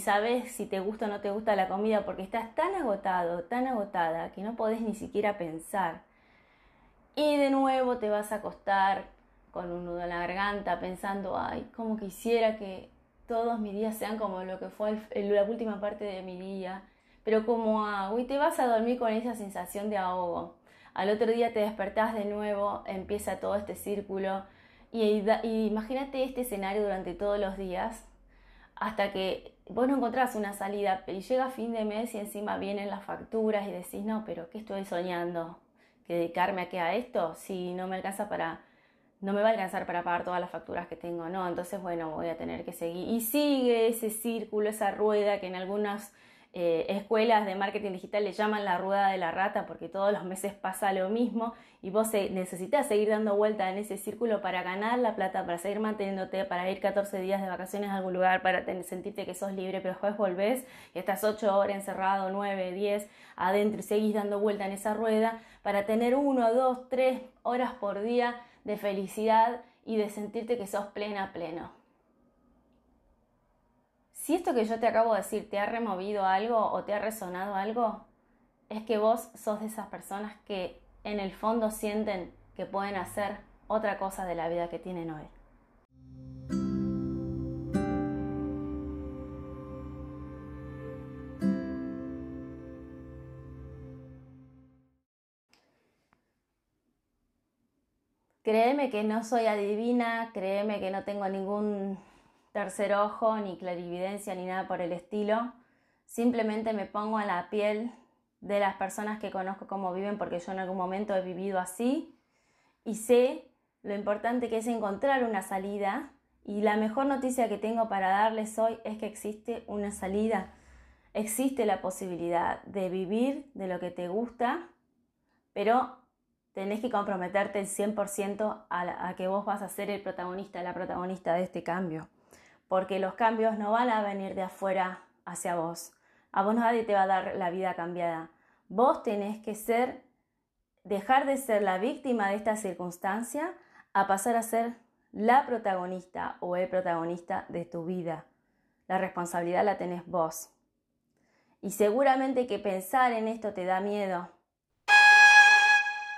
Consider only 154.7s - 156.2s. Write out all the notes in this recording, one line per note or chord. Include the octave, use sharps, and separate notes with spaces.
G#5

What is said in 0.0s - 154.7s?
sabes si te gusta o no te gusta la comida porque estás tan agotado, tan agotada, que no podés ni siquiera pensar. Y de nuevo te vas a acostar con un nudo en la garganta pensando, ay, como quisiera que todos mis días sean como lo que fue la última parte de mi día, pero como hago y te vas a dormir con esa sensación de ahogo. Al otro día te despertás de nuevo, empieza todo este círculo y, imagínate este escenario durante todos los días hasta que vos no encontrás una salida y llega fin de mes y encima vienen las facturas y decís, no, pero ¿qué estoy soñando? ¿Que dedicarme a a esto? Si no me alcanza para, no me va a alcanzar para pagar todas las facturas que tengo, no, entonces bueno, voy a tener que seguir. Y sigue ese círculo, esa rueda que en algunas eh, escuelas de marketing digital le llaman la rueda de la rata porque todos los meses pasa lo mismo y vos necesitas seguir dando vuelta en ese círculo para ganar la plata, para seguir manteniéndote, para ir 14 días de vacaciones a algún lugar, para sentirte que sos libre, pero después volvés y estás 8 horas encerrado, 9, 10 adentro y seguís dando vuelta en esa rueda para tener 1, 2, 3 horas por día de felicidad y de sentirte que sos plena, pleno. Si esto que yo te acabo de decir te ha removido algo o te ha resonado algo, es que vos sos de esas personas que en el fondo sienten que pueden hacer otra cosa de la vida que tienen hoy. Créeme que no soy adivina, créeme que no tengo ningún tercer ojo, ni clarividencia, ni nada por el estilo. Simplemente me pongo a la piel de las personas que conozco cómo viven porque yo en algún momento he vivido así y sé lo importante que es encontrar una salida y la mejor noticia que tengo para darles hoy es que existe una salida. Existe la posibilidad de vivir de lo que te gusta, pero tenés que comprometerte el 100% a, a que vos vas a ser el protagonista, la protagonista de este cambio porque los cambios no van a venir de afuera hacia vos. A vos nadie te va a dar la vida cambiada. Vos tenés que ser, dejar de ser la víctima de esta circunstancia a pasar a ser la protagonista o el protagonista de tu vida. La responsabilidad la tenés vos. Y seguramente que pensar en esto te da miedo.